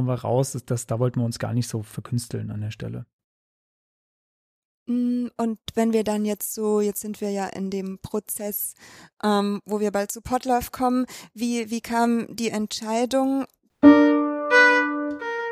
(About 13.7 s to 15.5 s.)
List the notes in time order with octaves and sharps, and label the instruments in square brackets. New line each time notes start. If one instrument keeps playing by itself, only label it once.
[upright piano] D4 [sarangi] A#4
[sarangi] B4
A#4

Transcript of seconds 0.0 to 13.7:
hauen wir raus. Das, das, da wollten wir uns gar nicht so verkünsteln an der Stelle. Mm, und wenn wir dann jetzt so, jetzt sind wir ja in dem Prozess, ähm, wo wir bald zu Potlauf kommen, wie, wie kam die Entscheidung,